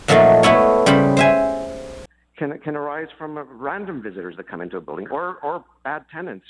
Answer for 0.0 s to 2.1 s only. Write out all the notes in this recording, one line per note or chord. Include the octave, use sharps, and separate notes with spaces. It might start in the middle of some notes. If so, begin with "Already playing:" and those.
A#2 F3 F#3 A3 A#3 D#4
A3 B3 E4 C#5
C#3 G3 C5 B5
C5 E5 G#5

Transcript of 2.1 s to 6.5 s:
can can arise from random visitors that come into a building, or or bad tenants,